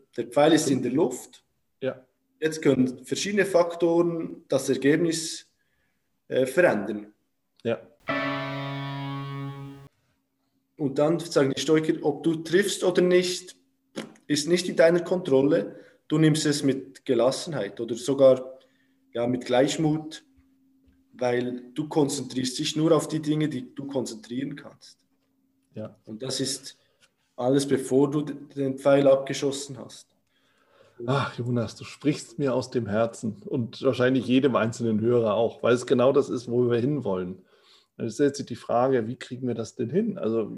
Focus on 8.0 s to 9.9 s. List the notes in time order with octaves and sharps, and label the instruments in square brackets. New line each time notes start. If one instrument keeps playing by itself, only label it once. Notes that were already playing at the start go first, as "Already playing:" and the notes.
[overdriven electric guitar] C#3 [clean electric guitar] C#4 D5 E5